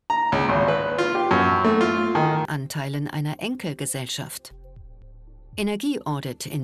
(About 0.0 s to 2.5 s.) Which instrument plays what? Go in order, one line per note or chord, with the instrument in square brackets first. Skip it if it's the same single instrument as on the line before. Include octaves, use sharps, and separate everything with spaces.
[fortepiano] A#5
C#2
G#1
B4
F4
G4
F#2
A3
F4
D#3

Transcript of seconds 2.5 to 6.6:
Anteilen einer Enkelgesellschaft. Energieaudit in